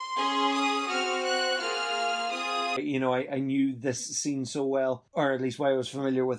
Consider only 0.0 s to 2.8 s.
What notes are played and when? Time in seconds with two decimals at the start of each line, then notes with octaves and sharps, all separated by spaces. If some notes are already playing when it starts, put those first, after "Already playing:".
Already playing: C6
0.17 C#4 G#4
0.53 D#6
0.89 C4 F#4 F6
1.24 F#6
1.59 A#3 F4 G#4 F6
2.30 C4 F4 G#4 D#6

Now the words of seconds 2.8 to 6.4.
you know I, I knew this scene so well, or at least why I was familiar with